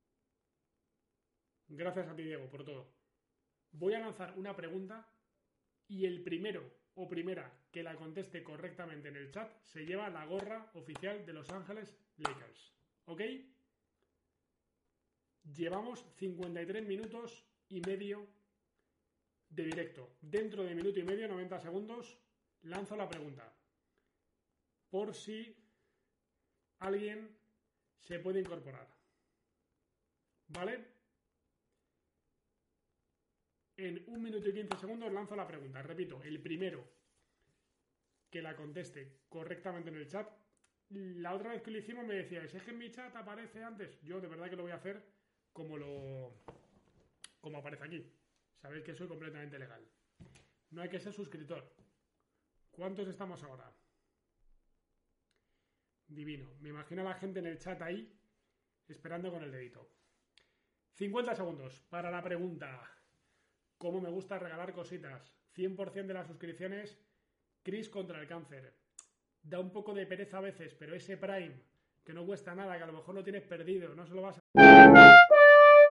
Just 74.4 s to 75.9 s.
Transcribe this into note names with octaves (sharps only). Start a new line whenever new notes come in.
C#2 C#3 E3 A3 G5
F5
D5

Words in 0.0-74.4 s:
gracias a ti, Diego, por todo. Voy a lanzar una pregunta y el primero o primera que la conteste correctamente en el chat se lleva la gorra oficial de Los Ángeles Lakers. ¿Ok? Llevamos 53 minutos y medio de directo. Dentro de minuto y medio, 90 segundos, lanzo la pregunta. Por si alguien se puede incorporar. ¿Vale? En un minuto y quince segundos lanzo la pregunta. Repito, el primero que la conteste correctamente en el chat. La otra vez que lo hicimos me decía, es que en mi chat aparece antes. Yo de verdad que lo voy a hacer como lo como aparece aquí. Sabéis que soy completamente legal. No hay que ser suscriptor. ¿Cuántos estamos ahora? Divino. Me imagino a la gente en el chat ahí esperando con el dedito. 50 segundos para la pregunta. ¿Cómo me gusta regalar cositas? 100% de las suscripciones, Chris contra el cáncer. Da un poco de pereza a veces, pero ese Prime, que no cuesta nada, que a lo mejor lo tienes perdido, no se lo vas